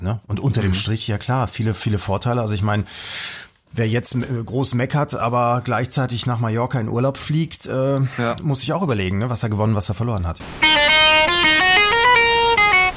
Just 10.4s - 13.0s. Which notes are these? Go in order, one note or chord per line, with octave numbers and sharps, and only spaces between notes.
D#4
D4
D#4
F4
D#4
F#4
G#4
A#4
B4
A#4
G#4
F#4